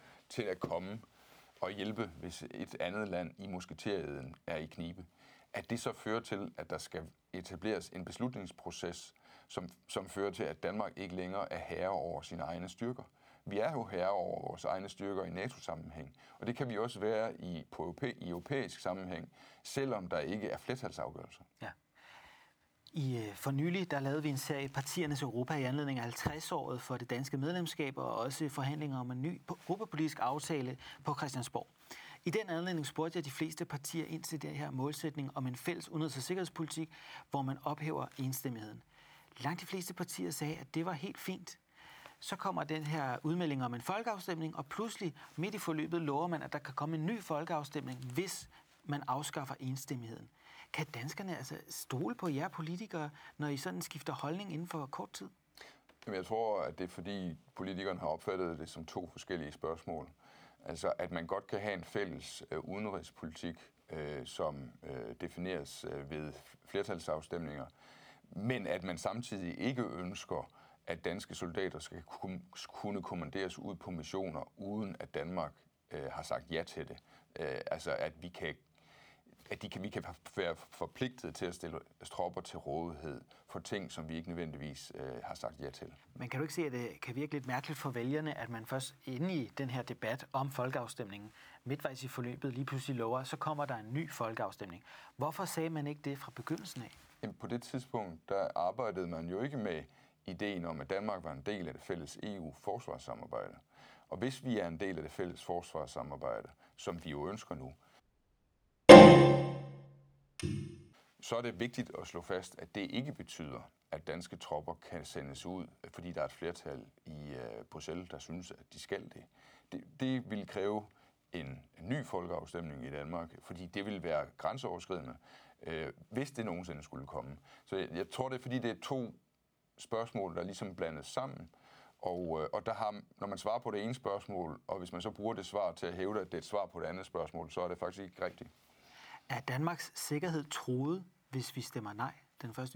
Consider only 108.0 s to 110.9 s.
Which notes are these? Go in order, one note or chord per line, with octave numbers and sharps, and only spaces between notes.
C#2 D#3 F3 F#3 G5 C6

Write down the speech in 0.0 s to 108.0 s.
til at komme og hjælpe, hvis et andet land i musketeriet er i knibe, at det så fører til, at der skal etableres en beslutningsproces, som, som fører til, at Danmark ikke længere er herre over sine egne styrker. Vi er jo herre over vores egne styrker i NATO-sammenhæng, og det kan vi også være i, på europæ, i europæisk sammenhæng, selvom der ikke er flertalsafgørelser. Ja. I øh, for nylig der lavede vi en serie Partiernes Europa i anledning af 50-året for det danske medlemskab og også forhandlinger om en ny europapolitisk aftale på Christiansborg. I den anledning spurgte jeg de fleste partier ind til det her målsætning om en fælles udenrigs- og sikkerhedspolitik, hvor man ophæver enstemmigheden. Langt de fleste partier sagde, at det var helt fint. Så kommer den her udmelding om en folkeafstemning, og pludselig midt i forløbet lover man, at der kan komme en ny folkeafstemning, hvis man afskaffer enstemmigheden. Kan danskerne altså stole på jer politikere, når I sådan skifter holdning inden for kort tid? Jamen, jeg tror, at det er fordi politikerne har opfattet det som to forskellige spørgsmål. Altså, at man godt kan have en fælles øh, udenrigspolitik, øh, som øh, defineres øh, ved flertalsafstemninger, men at man samtidig ikke ønsker, at danske soldater skal kunne kommanderes ud på missioner, uden at Danmark øh, har sagt ja til det. Øh, altså, at vi kan at de kan, vi kan være forpligtet til at stille tropper til rådighed for ting, som vi ikke nødvendigvis øh, har sagt ja til. Men kan du ikke se, at det kan virke lidt mærkeligt for vælgerne, at man først inde i den her debat om folkeafstemningen, midtvejs i forløbet, lige pludselig lover, så kommer der en ny folkeafstemning. Hvorfor sagde man ikke det fra begyndelsen af? Jamen, på det tidspunkt, der arbejdede man jo ikke med ideen om, at Danmark var en del af det fælles EU-forsvarssamarbejde. Og hvis vi er en del af det fælles forsvarssamarbejde, som vi jo ønsker nu,